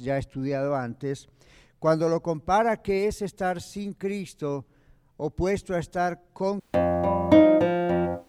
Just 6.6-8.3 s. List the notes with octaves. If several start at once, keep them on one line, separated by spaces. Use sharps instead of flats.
F2
G3
F3 D#4
F3
F2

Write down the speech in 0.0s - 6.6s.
ya estudiado antes, cuando lo compara que es estar sin Cristo, opuesto a estar con